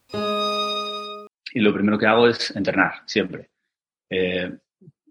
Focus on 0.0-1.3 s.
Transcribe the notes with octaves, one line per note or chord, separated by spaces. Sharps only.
G#3 D#6